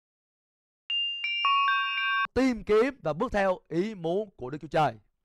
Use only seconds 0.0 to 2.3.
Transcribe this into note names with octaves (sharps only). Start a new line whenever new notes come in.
F7
D7
C#6
G6
D7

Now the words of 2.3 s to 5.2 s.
tìm kiếm và bước theo ý muốn của Đức Chúa Trời.